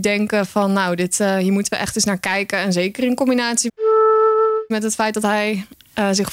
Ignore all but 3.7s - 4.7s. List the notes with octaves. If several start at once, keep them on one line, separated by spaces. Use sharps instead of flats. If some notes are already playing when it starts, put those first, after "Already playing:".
A4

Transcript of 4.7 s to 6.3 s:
met het feit dat hij eh, zich